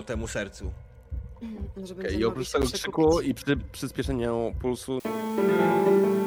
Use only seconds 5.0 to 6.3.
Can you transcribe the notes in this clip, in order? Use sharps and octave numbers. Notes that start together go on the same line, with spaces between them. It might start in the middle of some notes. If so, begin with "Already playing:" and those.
A3
G3
F3
E3
G3
G3
A3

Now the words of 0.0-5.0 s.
temu sercu. Może będziemy I oprócz tego krzyku i przy przyspieszeniu pulsu